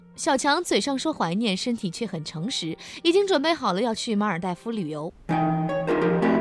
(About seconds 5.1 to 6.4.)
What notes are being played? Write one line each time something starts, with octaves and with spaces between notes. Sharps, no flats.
E3 D#4 G5
C#5
D#4 F4 A#4 C5
F3 G4 A#4
A3 C4 E4 F#4 G4 D5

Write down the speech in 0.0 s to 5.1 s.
小强嘴上说怀念，身体却很诚实，已经准备好了要去马尔代夫旅游。